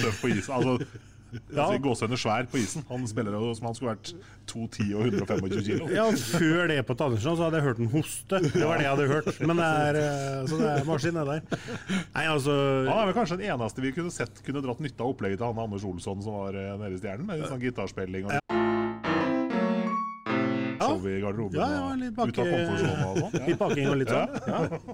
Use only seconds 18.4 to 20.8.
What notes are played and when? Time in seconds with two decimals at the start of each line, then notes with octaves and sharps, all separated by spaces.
18.49 A1 A3 F4 A5
19.04 G#1 F#2 D#3 E3
19.20 C4 E4 B5
19.50 F#3 A3 A#3
19.87 C#6
20.26 A2 C3